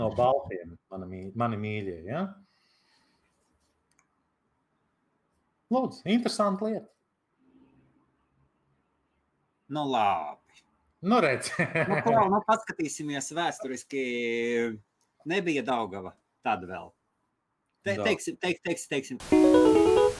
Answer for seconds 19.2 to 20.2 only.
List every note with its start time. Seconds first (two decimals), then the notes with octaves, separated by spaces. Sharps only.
19.32 D#4 F#4
19.44 C#5
19.54 B4
19.65 A4
19.75 E4 G#4
19.86 F#4 A4
19.96 G#4 B4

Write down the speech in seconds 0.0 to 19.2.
no Baltiem, mani, mani mīļie. Ja? Lūdzu, interesanti lieta. Nu, labi. Nu, redz. nu, klau, nu, paskatīsimies vēsturiski. Nebija Daugava tad vēl. Te, teiksim, teik, teiksim, teiksim,